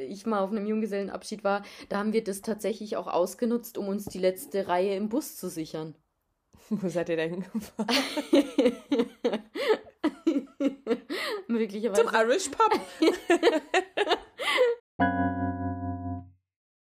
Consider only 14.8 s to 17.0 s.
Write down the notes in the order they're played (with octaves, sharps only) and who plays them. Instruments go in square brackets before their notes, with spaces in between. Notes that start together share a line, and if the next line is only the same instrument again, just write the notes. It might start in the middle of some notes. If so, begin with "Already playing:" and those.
[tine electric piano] F#2 C4 F5 B5 F#6 G#6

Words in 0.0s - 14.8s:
ich mal auf einem Junggesellenabschied war, da haben wir das tatsächlich auch ausgenutzt, um uns die letzte Reihe im Bus zu sichern. Wo seid ihr denn hingefahren? Möglicherweise. Zum Irish Pub.